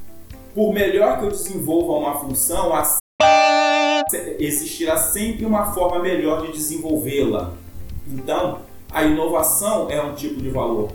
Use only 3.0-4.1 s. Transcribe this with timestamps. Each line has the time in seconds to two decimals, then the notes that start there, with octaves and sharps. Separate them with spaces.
3.20 D4 D#5 G5